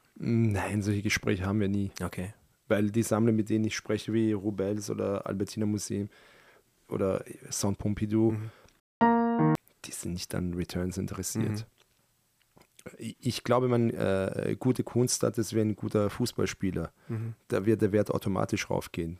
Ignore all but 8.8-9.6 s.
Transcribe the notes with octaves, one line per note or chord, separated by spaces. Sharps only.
A#3 A#5
D#3